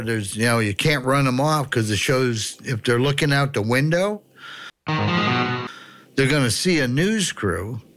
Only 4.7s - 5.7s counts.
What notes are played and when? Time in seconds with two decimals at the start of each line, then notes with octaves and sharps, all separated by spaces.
4.88 D#3
4.98 G#2
5.08 F3
5.17 G#3
5.27 B2